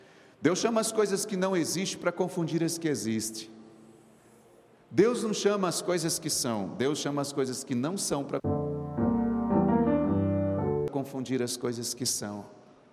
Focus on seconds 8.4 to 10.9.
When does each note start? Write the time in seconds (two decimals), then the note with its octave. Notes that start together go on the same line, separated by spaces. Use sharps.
8.44 F2 D3 A3
8.97 C2 A#2
9.50 E2 E3 G3
9.68 A#3
9.87 D4
10.04 G2 E3
10.57 D2 D3 A4